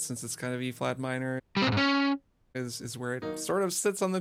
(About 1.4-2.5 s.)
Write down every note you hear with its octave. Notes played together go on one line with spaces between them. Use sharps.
G3
C4
A#2
G#2
C#4